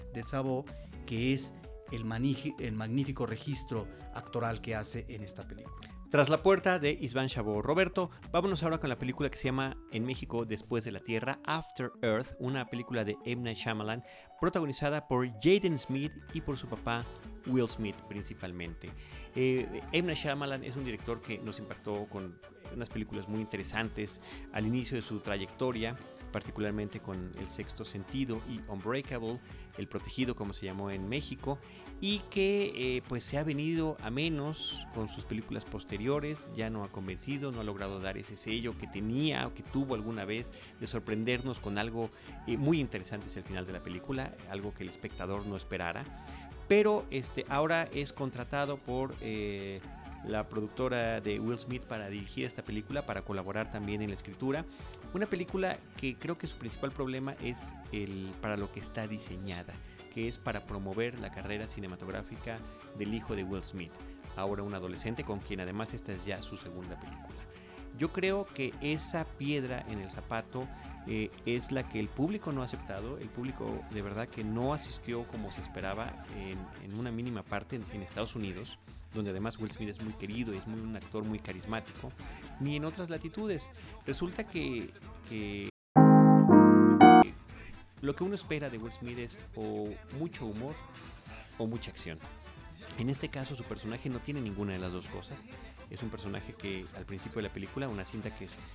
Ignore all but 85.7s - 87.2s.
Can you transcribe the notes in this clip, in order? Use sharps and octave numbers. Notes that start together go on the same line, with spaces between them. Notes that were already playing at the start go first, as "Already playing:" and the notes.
D#3 G#3 C4
G#2 F3 A#3 D#4
F3 A#3 D#4 F#5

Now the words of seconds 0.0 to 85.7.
de Sabo, que es el, magnífico registro actoral que hace en esta película. Tras la puerta de Isvan Chabot. Roberto, vámonos ahora con la película que se llama En México Después de la Tierra, After Earth, una película de M. Night Shyamalan, protagonizada por Jaden Smith y por su papá Will Smith principalmente. Eh, M. Shyamalan es un director que nos impactó con unas películas muy interesantes al inicio de su trayectoria particularmente con El Sexto Sentido y Unbreakable, El Protegido como se llamó en México, y que eh, pues se ha venido a menos con sus películas posteriores, ya no ha convencido, no ha logrado dar ese sello que tenía o que tuvo alguna vez de sorprendernos con algo eh, muy interesante hacia el final de la película, algo que el espectador no esperara. Pero este, ahora es contratado por eh, la productora de Will Smith para dirigir esta película, para colaborar también en la escritura. Una película que creo que su principal problema es el para lo que está diseñada, que es para promover la carrera cinematográfica del hijo de Will Smith, ahora un adolescente con quien además esta es ya su segunda película. Yo creo que esa piedra en el zapato eh, es la que el público no ha aceptado. El público de verdad que no asistió como se esperaba en, una mínima parte en Estados Unidos donde además Will Smith es muy querido y es un actor muy carismático, ni en otras latitudes. Resulta que,